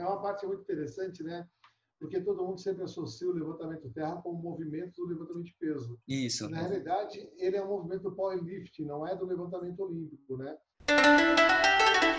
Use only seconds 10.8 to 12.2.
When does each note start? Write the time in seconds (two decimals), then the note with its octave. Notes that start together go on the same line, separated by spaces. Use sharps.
10.88 D4
10.98 C4
11.04 D4
11.18 E4
11.37 E4
11.49 F#4
11.64 G4
11.79 A4
11.86 G4
11.94 F#4
12.02 E4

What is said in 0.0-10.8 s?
É uma parte muito interessante, né? Porque todo mundo sempre associa o levantamento terra com o movimento do levantamento de peso. Isso. Na realidade, ele é um movimento do powerlifting, não é do levantamento olímpico, né?